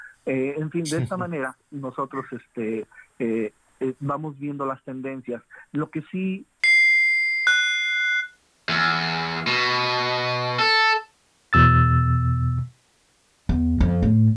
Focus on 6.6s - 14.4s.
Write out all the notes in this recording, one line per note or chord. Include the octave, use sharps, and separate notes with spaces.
C7
F#6
E2
B2
A4
E2 B2 E6 A6
E2
F2
A2